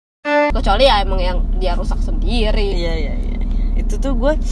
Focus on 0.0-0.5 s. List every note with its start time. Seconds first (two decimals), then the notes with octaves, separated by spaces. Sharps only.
0.25 D4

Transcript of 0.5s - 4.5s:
kecuali ya emang yang dia rusak sendiri Iya iya iya. Itu tuh gue